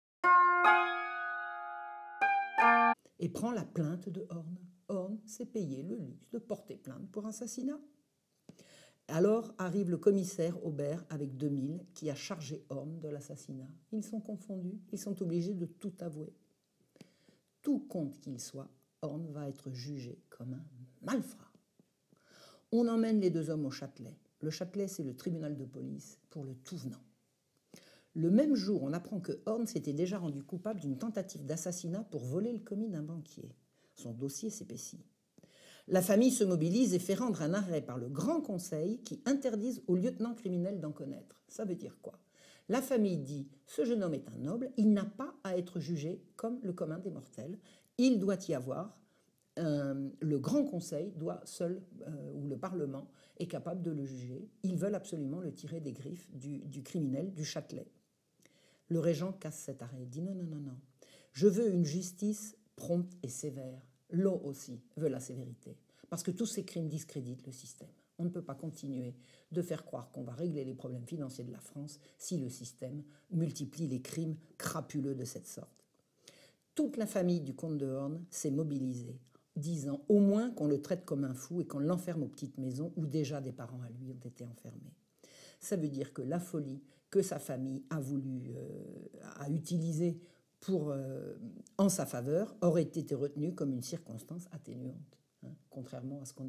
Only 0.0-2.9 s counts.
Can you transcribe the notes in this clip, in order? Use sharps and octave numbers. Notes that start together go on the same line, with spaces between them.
F4
F5 F#5 G#5 D#6
G5
A#3 G5 A5